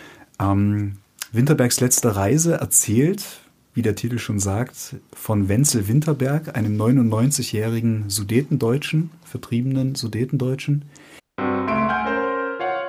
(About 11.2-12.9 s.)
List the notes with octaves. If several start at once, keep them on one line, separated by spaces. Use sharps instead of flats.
G2 C4 F#4 C6 E6
C#2 A3 E5 C6 C#6 D7
F#5 G#5 F6 G6
C#4 A#4 C5
F4 C#5 F5 F#5